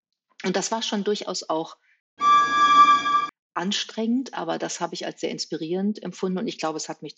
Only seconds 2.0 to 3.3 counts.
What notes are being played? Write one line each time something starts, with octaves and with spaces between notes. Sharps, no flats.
D6 G#6